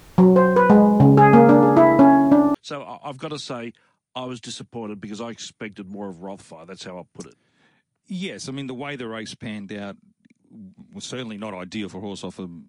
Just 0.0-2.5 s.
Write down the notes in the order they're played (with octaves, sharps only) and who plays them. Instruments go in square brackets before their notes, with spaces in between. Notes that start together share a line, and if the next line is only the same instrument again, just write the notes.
[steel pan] F#3
C5
B4
G#3
C#3
G#4
A#3
D4
G#4
E4
C#4
D4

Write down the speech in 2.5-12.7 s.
So I've got to say, I was disappointed because I expected more of Rothfire. That's how I'll put it. Yes, I mean, the way the race panned out was certainly not ideal for horse off of